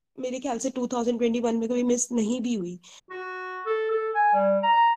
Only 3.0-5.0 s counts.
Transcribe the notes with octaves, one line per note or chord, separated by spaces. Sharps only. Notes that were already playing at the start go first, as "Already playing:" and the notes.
F#4
A4
A4
G#5
G3
A#5